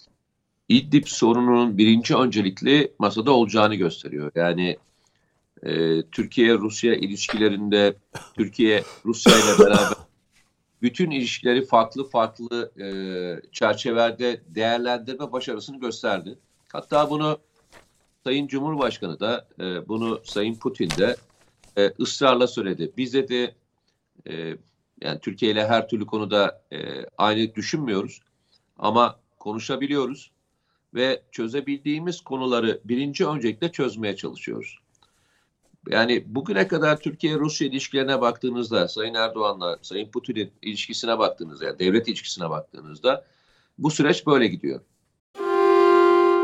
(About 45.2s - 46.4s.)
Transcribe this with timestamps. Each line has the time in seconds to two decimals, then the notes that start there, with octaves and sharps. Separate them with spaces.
45.41 F4 G4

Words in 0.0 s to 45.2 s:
İdlib sorununun birinci öncelikli masada olacağını gösteriyor. Yani e, Türkiye-Rusya ilişkilerinde Türkiye Rusya ile beraber bütün ilişkileri farklı farklı e, çerçevelerde değerlendirme başarısını gösterdi. Hatta bunu Sayın Cumhurbaşkanı da e, bunu Sayın Putin de e, ısrarla söyledi. Biz de e, yani Türkiye ile her türlü konuda e, aynı düşünmüyoruz ama konuşabiliyoruz ve çözebildiğimiz konuları birinci öncelikle çözmeye çalışıyoruz. Yani bugüne kadar Türkiye-Rusya ilişkilerine baktığınızda, Sayın Erdoğan'la Sayın Putin'in ilişkisine baktığınızda, yani devlet ilişkisine baktığınızda bu süreç böyle gidiyor.